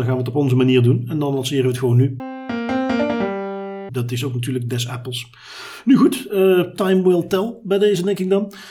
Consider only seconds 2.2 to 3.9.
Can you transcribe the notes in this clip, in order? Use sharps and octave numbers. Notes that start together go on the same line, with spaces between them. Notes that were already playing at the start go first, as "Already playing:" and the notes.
Already playing: C4
A#3
C4
A#3
D4
A#3
G3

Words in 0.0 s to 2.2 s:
gaan we het op onze manier doen. En dan lanceren we het gewoon nu.